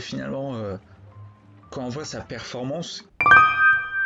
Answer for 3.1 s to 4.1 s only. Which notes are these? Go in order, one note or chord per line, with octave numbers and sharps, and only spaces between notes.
D7
D6
G6
D#6